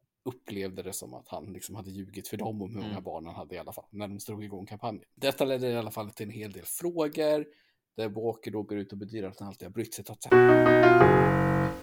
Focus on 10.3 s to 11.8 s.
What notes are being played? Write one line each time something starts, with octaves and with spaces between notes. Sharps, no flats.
B2 F#4
D#4
B2 D#4
F4
F#1 G#4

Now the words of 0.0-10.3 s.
upplevde det som att han liksom hade ljugit för dem om hur många mm. barn han hade i alla fall, när de drog igång kampanjen. Detta ledde i alla fall till en hel del frågor, där Walker då går ut och bedyrar att han alltid har brytt sig att ta